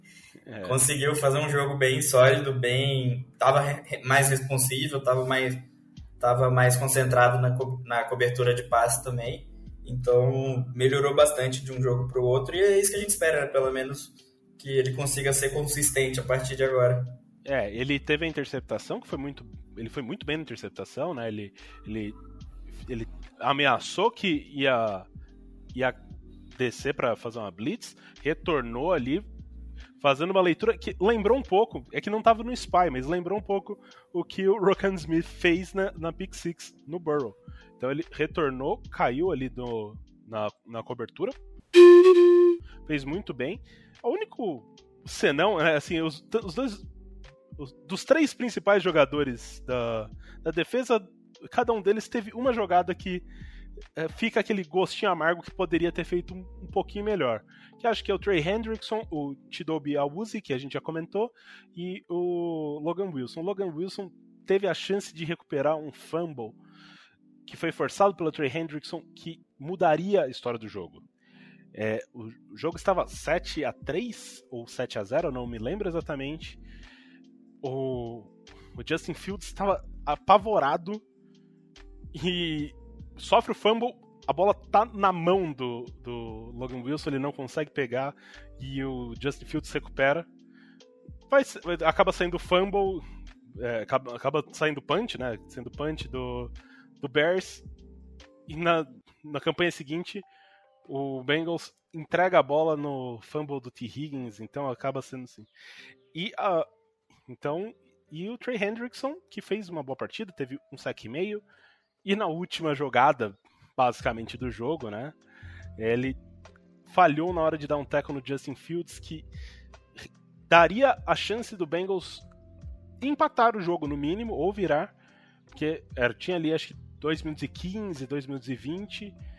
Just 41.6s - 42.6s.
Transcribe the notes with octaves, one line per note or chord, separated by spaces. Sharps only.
F4
F#4
F4